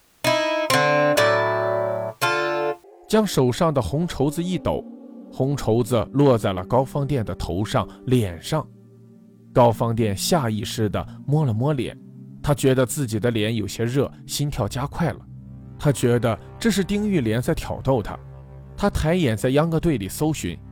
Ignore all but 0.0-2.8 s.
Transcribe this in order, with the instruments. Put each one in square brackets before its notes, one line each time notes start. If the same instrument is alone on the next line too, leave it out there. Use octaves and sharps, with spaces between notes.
[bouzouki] D#4 E4
D3 C4
A2 F#3 E4 D5
D3 F4 A4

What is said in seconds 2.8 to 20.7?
将手上的红绸子一抖，红绸子落在了高方店的头上、脸上。高方殿下意识地摸了摸脸，他觉得自己的脸有些热，心跳加快了。他觉得这是丁玉莲在挑逗他。他抬眼在秧歌队里搜寻，